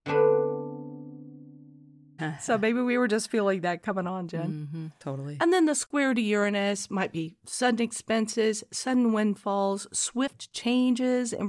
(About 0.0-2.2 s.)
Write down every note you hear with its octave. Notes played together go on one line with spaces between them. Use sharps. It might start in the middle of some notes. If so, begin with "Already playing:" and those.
D3 B3 C4 D4 B4